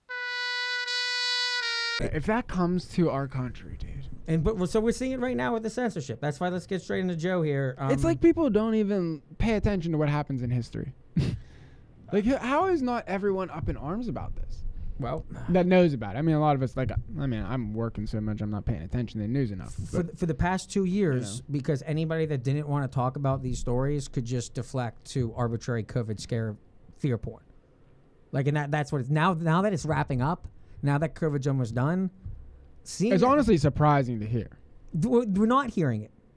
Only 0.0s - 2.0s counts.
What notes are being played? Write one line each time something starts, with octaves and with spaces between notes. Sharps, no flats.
B4
B4
A#4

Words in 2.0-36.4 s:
If that comes to our country, dude. And but so we're seeing it right now with the censorship. That's why let's get straight into Joe here. Um, it's like people don't even pay attention to what happens in history. like, how is not everyone up in arms about this? well, That knows about it. I mean, a lot of us, like, I mean, I'm working so much, I'm not paying attention to the news enough. for, But th- for the past two years, because anybody that didn't want to talk about these stories could just deflect to arbitrary COVID scare fear porn. Like, and that, that's what it's now. Now that it's wrapping up, now that COVID's almost done, seeing it's it- honestly surprising to hear. we're not hearing it.